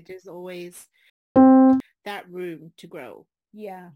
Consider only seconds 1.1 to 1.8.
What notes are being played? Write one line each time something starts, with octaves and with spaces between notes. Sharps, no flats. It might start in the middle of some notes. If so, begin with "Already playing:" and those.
C4